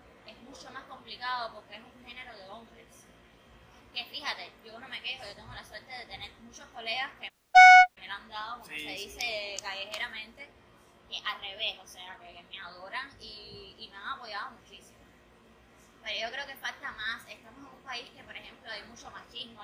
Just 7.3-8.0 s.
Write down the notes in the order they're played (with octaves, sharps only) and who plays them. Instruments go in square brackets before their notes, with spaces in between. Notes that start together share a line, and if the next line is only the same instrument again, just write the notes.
[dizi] F#5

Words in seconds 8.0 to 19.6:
me lo han dado, como Sí, se sí. dice callejeramente, que al revés, o sea, que, que me adoran y, y me han apoyado muchísimo. Pero yo creo que falta más. Estamos en un país que, por ejemplo, hay mucho machismo.